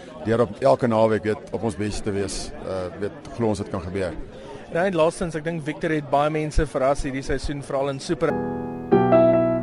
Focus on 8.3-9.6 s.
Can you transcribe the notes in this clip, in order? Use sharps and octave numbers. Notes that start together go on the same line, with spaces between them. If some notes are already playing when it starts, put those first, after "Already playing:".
Already playing: E2 B2 G3 G#4 G#5
B1 B2 F#3 G4 G5
E4 E5
E4 E5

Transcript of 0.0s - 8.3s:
deur op elke naweek weet op ons beste te wees, uh, weet glo ons dit kan gebeur. Ja, en laastens, ek dink Victor het baie mense verras hierdie seisoen veral in Super